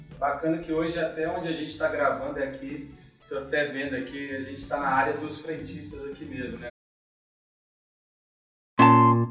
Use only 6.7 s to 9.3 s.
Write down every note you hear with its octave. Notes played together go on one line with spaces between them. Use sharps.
A#2 C#4 A5 C6